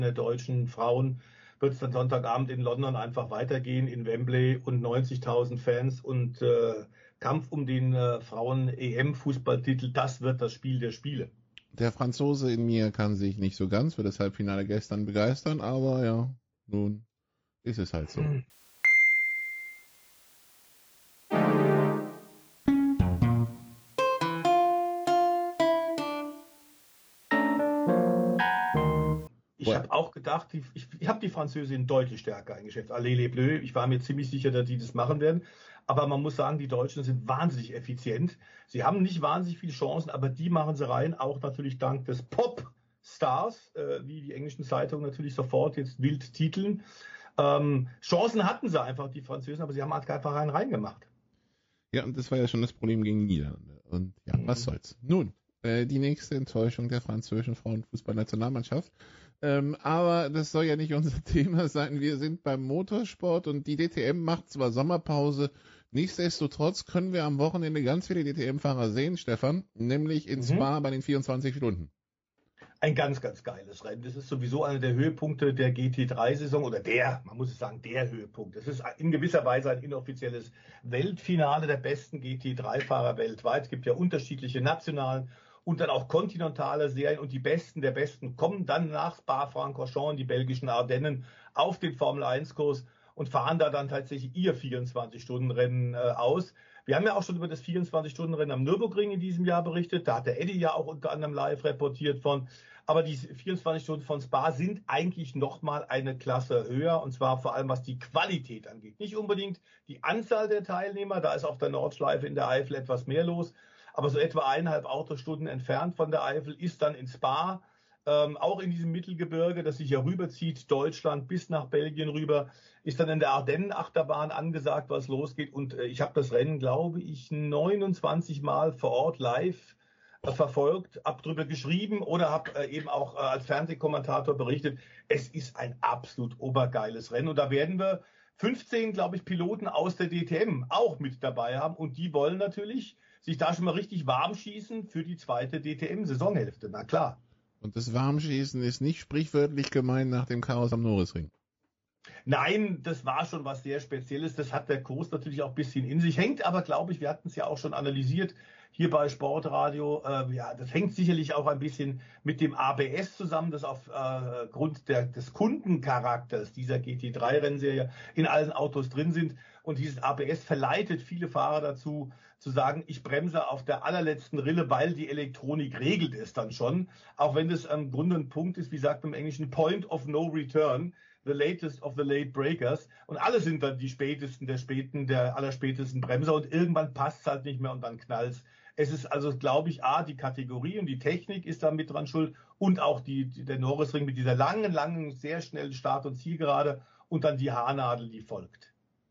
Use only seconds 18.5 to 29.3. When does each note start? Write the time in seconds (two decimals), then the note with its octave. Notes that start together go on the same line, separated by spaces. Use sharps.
18.85 C7
21.30 D3 F3 G#3 A3 D#4 G4
22.68 C#4
22.99 F2
23.22 A#2
23.98 C5
24.21 E3
24.45 F4
25.07 F4
25.60 E4
25.98 D4
27.31 A3 C#4 D4 A#5 E6 A#6
27.59 D4
27.87 F3 F#3 A#3 C5 C#5
28.39 F#5 G#5 A#5 B5 G6 G#6
28.74 D2 D#3 D#4 C6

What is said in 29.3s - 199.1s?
Ich habe auch gedacht, die, ich, ich habe die Französin deutlich stärker eingeschätzt. Allez les Bleus. Ich war mir ziemlich sicher, dass die das machen werden. Aber man muss sagen, die Deutschen sind wahnsinnig effizient. Sie haben nicht wahnsinnig viele Chancen, aber die machen sie rein. Auch natürlich dank des Pop-Stars, äh, wie die englischen Zeitungen natürlich sofort jetzt wild titeln. Ähm, Chancen hatten sie einfach, die Französen, aber sie haben halt einfach einen reingemacht. Ja, und das war ja schon das Problem gegen die Niederlande. Und ja, was soll's. Nun, äh, die nächste Enttäuschung der französischen Frauenfußballnationalmannschaft. Ähm, aber das soll ja nicht unser Thema sein. Wir sind beim Motorsport und die DTM macht zwar Sommerpause, nichtsdestotrotz können wir am Wochenende ganz viele DTM-Fahrer sehen, Stefan, nämlich in Spa bei den 24 Stunden. Ein ganz, ganz geiles Rennen. Das ist sowieso einer der Höhepunkte der GT3-Saison oder der, man muss es sagen, der Höhepunkt. Das ist in gewisser Weise ein inoffizielles Weltfinale der besten GT3-Fahrer weltweit. Es gibt ja unterschiedliche nationalen und dann auch kontinentale Serien und die Besten der Besten kommen dann nach Spa-Francorchamps, die belgischen Ardennen, auf den Formel-1-Kurs und fahren da dann tatsächlich ihr 24-Stunden-Rennen äh, aus. Wir haben ja auch schon über das 24-Stunden-Rennen am Nürburgring in diesem Jahr berichtet. Da hat der Eddie ja auch unter anderem live reportiert von. Aber die 24 Stunden von Spa sind eigentlich nochmal eine Klasse höher. Und zwar vor allem was die Qualität angeht. Nicht unbedingt die Anzahl der Teilnehmer. Da ist auf der Nordschleife in der Eifel etwas mehr los. Aber so etwa eineinhalb Autostunden entfernt von der Eifel ist dann in Spa ähm, auch in diesem Mittelgebirge, das sich ja rüberzieht, Deutschland bis nach Belgien rüber, ist dann in der Ardennen-Achterbahn angesagt, was losgeht. Und äh, ich habe das Rennen, glaube ich, 29 Mal vor Ort live äh, verfolgt, hab drüber geschrieben oder habe äh, eben auch äh, als Fernsehkommentator berichtet. Es ist ein absolut obergeiles Rennen und da werden wir 15, glaube ich, Piloten aus der DTM auch mit dabei haben und die wollen natürlich sich da schon mal richtig warm schießen für die zweite DTM-Saisonhälfte. Na klar. Und das Warmschießen ist nicht sprichwörtlich gemeint nach dem Chaos am Norrisring. Nein, das war schon was sehr Spezielles. Das hat der Kurs natürlich auch ein bisschen in sich. Hängt aber, glaube ich, wir hatten es ja auch schon analysiert hier bei Sportradio. Äh, ja, das hängt sicherlich auch ein bisschen mit dem ABS zusammen, das aufgrund äh, des Kundencharakters dieser GT3-Rennserie in allen Autos drin sind. Und dieses ABS verleitet viele Fahrer dazu, zu sagen, ich bremse auf der allerletzten Rille, weil die Elektronik regelt es dann schon. Auch wenn das im Grunde ein Punkt ist, wie sagt man im Englischen, Point of No Return the latest of the late breakers und alle sind dann die spätesten der späten, der allerspätesten Bremser und irgendwann passt halt nicht mehr und dann knallt's. Es ist also, glaube ich, A, die Kategorie und die Technik ist da mit dran schuld und auch die, der Norrisring mit dieser langen, langen, sehr schnellen Start- und Zielgerade und dann die Haarnadel, die folgt.